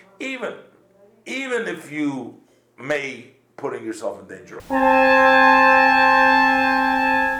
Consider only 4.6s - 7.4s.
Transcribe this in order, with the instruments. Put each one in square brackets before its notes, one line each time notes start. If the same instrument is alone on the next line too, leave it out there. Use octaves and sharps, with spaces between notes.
[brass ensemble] C4 G#5 A5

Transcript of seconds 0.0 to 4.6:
Even, even if you may putting yourself in danger.